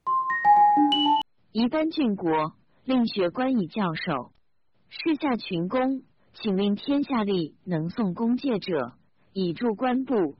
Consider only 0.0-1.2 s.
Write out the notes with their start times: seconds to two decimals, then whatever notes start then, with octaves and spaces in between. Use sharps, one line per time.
0.07 C6
0.30 A#6
0.45 G#5
0.56 G#5
0.77 D4
0.92 F#7
1.05 A5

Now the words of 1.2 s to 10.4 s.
宜班郡国，令学官以教授。世下群公，请令天下吏能送公戒者，以助官部，